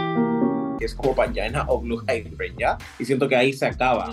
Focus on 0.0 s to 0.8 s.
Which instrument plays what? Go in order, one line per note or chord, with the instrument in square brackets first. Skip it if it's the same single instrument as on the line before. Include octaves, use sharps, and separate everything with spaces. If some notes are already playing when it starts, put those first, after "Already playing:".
Already playing: [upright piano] E3 [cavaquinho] G4
[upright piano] A#3
C#4